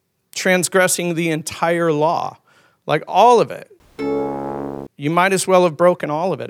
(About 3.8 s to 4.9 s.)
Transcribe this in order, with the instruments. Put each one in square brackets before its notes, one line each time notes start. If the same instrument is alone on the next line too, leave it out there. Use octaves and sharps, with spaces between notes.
[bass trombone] C#2 [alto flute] C#4 [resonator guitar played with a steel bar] A4